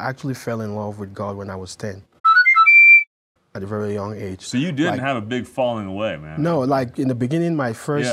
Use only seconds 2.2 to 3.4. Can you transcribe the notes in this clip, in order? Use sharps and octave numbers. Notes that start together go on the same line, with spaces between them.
E6
F#6
C7
E6
D7